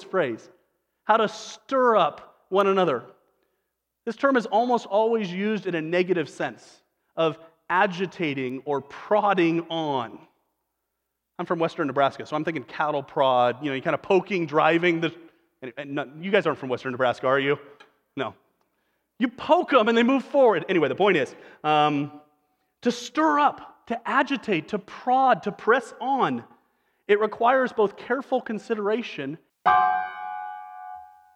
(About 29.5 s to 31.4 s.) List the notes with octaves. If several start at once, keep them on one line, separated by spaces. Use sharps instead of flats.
F#5 G#5 C6 D6 G6